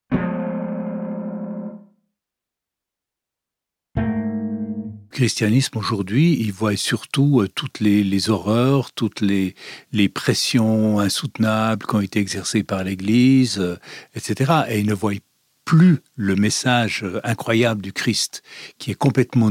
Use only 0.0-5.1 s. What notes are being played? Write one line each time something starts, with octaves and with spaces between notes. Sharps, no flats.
F3 G#3 A3 B3
G#2 A3 A#3